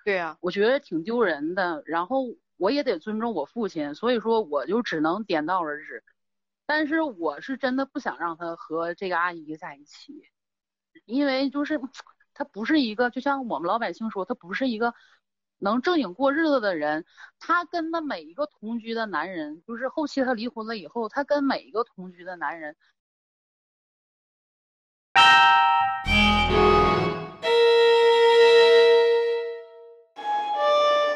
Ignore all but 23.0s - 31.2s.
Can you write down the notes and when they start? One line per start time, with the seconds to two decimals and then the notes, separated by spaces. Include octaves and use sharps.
25.16 G5 A#5 E6 G6
26.06 E1 G#3 G5
26.50 E3 F#3 F#4 G#4
27.43 A#4 E5
30.19 G#5
30.56 D5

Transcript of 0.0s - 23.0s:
对呀，我觉得挺丢人的。然后我也得尊重我父亲，所以说我就只能点到而止。但是我是真的不想让他和这个阿姨在一起，因为就是他不是一个，就像我们老百姓说，他不是一个能正经过日子的人。他跟他每一个同居的男人，就是后期他离婚了以后，他跟每一个同居的男人。